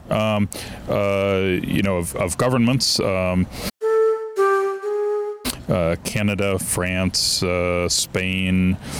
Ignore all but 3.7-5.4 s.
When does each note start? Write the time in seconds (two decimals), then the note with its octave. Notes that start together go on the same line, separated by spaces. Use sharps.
3.82 A4
4.37 G4
4.83 G#4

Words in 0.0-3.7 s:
Um, uh, you know, of, of governments, um,